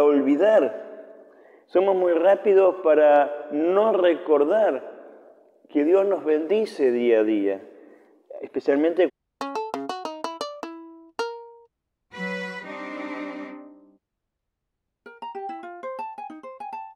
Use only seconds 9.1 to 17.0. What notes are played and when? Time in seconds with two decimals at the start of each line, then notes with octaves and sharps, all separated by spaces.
9.41 C#4
9.55 A4
9.74 C#3
9.89 F#4
10.05 D#4
10.24 E4
10.41 D5
10.63 E4
11.19 A#4
12.13 F#3 B4
12.64 G3 C4 D4 D#4
15.06 A#4
15.22 A#5
15.35 G4
15.49 E4
15.63 F4
15.83 C5
15.99 A5
16.18 G#5
16.30 D#4
16.43 C5
16.60 G#5
16.73 A5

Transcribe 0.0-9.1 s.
olvidar, somos muy rápidos para no recordar que Dios nos bendice día a día, especialmente